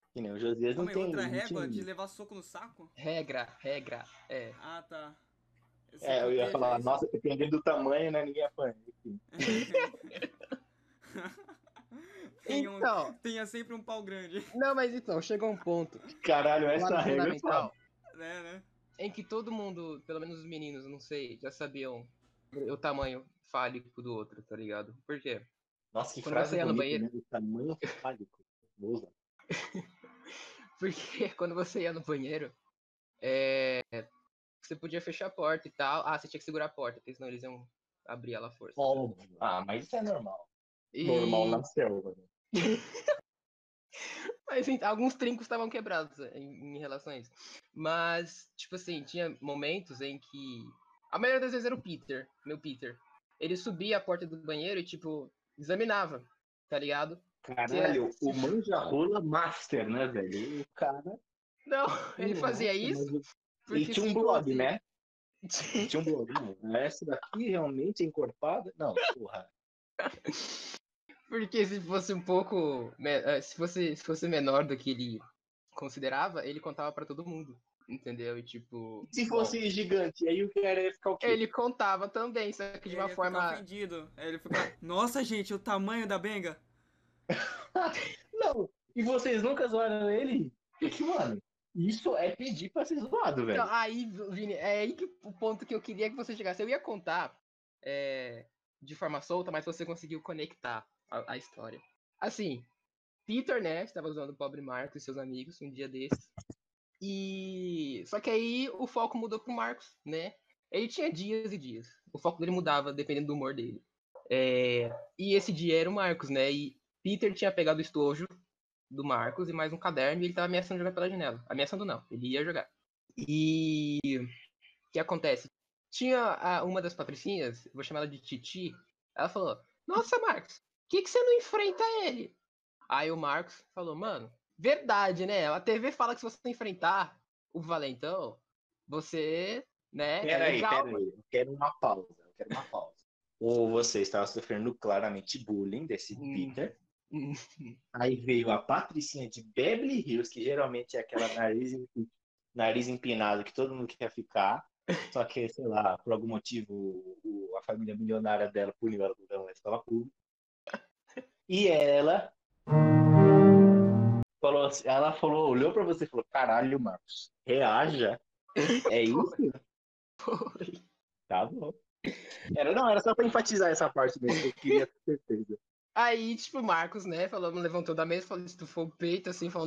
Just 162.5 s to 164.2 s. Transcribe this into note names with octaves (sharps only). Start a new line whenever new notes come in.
A#2 D#3
D#3 G3
A2
A#2